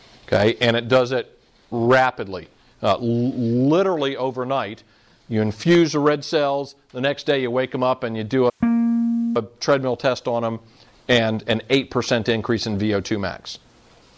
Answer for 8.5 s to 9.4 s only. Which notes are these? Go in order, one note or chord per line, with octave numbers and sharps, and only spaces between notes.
A#3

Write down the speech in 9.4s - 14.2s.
a treadmill test on them, and an 8% increase in VO2 max.